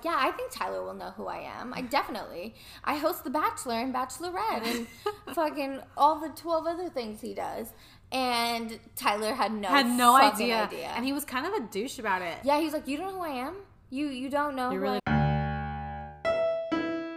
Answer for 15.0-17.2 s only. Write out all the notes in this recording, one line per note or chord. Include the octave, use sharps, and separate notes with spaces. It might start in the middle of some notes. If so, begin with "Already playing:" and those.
D2
E5
E4